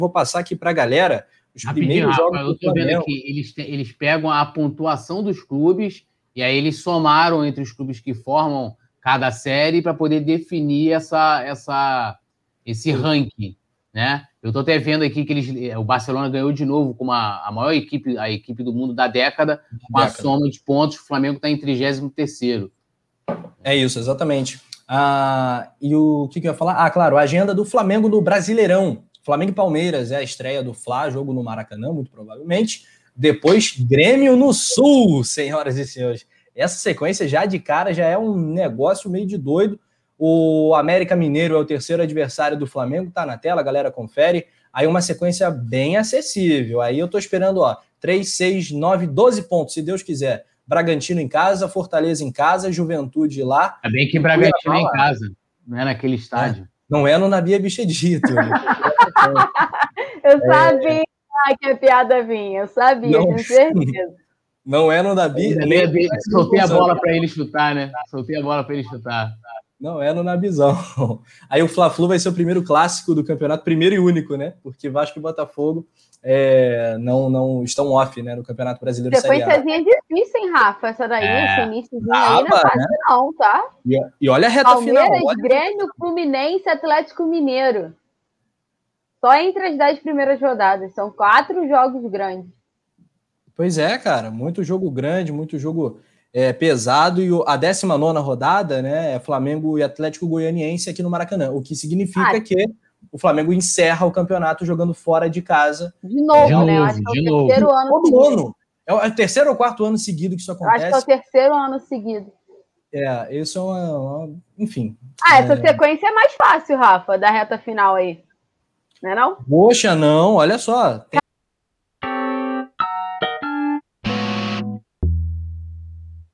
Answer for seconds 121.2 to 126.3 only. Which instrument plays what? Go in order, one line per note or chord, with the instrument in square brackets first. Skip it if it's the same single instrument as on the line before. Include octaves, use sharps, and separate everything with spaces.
[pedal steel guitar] C4 G4 A4 C#5
F#5 A#5 E6
A#4 D#5 F#5
D4 G#5 A5 F6
[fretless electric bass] A2 B3 [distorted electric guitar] F3 F#3 [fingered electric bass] G#3
[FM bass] E2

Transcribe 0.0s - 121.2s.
Vou passar aqui para a galera os Rapidinho, primeiros jogos. eu tô vendo aqui, eles, eles pegam a pontuação dos clubes e aí eles somaram entre os clubes que formam cada série para poder definir essa, essa, esse ranking, né? Eu estou até vendo aqui que eles, o Barcelona ganhou de novo com uma, a maior equipe, a equipe do mundo da década, com a soma de pontos. O Flamengo está em 33. É isso, exatamente. Ah, e o que, que eu ia falar? Ah, claro, a agenda do Flamengo no Brasileirão. Flamengo e Palmeiras é a estreia do Fla, jogo no Maracanã, muito provavelmente. Depois, Grêmio no Sul, senhoras e senhores. essa sequência já de cara já é um negócio meio de doido. O América Mineiro é o terceiro adversário do Flamengo, tá na tela, galera, confere. Aí uma sequência bem acessível. Aí eu tô esperando, ó, 3, 6, 9, 12 pontos, se Deus quiser. Bragantino em casa, Fortaleza em casa, Juventude lá. É bem que Bragantino é em casa, não é naquele estádio. É. Não é no Nabia Bichedito. eu sabia é... que a piada vinha, eu sabia, não, tenho certeza. Não é no Nabi. Nem... Soltei a bola para ele chutar, né? Soltei a bola para ele chutar. Não é no Nabizão. Aí o Fla-Flu vai ser o primeiro clássico do campeonato, primeiro e único, né? Porque Vasco e Botafogo é, não, não estão off, né? No Campeonato Brasileiro Sequenciazinha difícil, hein, Rafa? Essa daí, é. esse iníciozinho aí não é fácil, né? não, tá? E, e, olha a reta Palmeiras, final. Palmeiras, Grêmio, Fluminense, Atlético Mineiro. Só entre as dez primeiras rodadas. São quatro jogos grandes. Pois é, cara. Muito jogo grande, muito jogo é, pesado. E a 19 rodada, né? É Flamengo e Atlético Goianiense aqui no Maracanã. O que significa ah, que o Flamengo encerra o campeonato jogando fora de casa. De novo, de né? Novo, acho que é o terceiro novo. ano. Todo seguido. ano. É o terceiro ou quarto ano seguido que isso acontece. Acho que é o terceiro ano seguido. É, isso é uma, uma enfim. Ah, essa é... sequência é mais fácil, Rafa, da reta final aí. Não é não? Poxa, não, olha só. Tem...